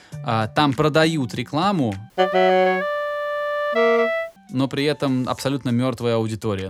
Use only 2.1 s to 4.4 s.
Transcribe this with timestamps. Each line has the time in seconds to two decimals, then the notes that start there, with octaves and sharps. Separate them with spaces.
2.18 F#3 D5
2.34 F#3 E5
2.50 C#5
2.66 C#5
2.81 D5
3.75 A#3 E5
3.98 E5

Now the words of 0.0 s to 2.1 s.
А, там продают рекламу,